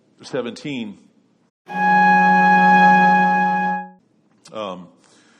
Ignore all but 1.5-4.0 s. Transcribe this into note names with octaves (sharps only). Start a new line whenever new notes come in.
F#3 G#5